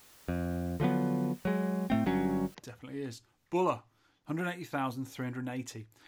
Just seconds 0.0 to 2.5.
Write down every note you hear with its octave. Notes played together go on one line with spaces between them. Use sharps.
F2
D3 F3 F#3 B3
F#3 G#3
A2 A3 C4
G1 G2 F#3 C#4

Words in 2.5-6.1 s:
Definitely is. Buller, 180,380.